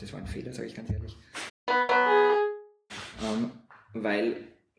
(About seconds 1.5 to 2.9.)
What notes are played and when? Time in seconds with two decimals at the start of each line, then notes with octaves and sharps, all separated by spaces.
1.68 B3
1.89 F#3 B3
2.06 G#4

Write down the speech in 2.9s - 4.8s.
Ähm, weil